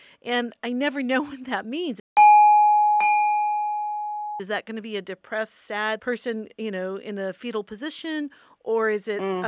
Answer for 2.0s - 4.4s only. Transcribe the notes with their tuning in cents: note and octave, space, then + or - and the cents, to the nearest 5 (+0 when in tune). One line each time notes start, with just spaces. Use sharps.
G#5 +15
G#5 +15